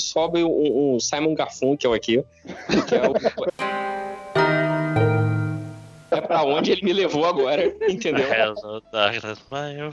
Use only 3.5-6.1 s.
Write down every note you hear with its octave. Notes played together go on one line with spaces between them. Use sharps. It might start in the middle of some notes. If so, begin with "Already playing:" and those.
G3 G#3 C4
D#3 E3 B3 D#4 G4 E5 A#5
A2 A#4 G5